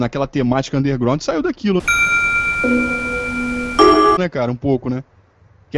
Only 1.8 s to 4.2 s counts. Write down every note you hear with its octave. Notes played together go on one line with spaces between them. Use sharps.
F6 D7
B3
E4 F#4 G#4 D6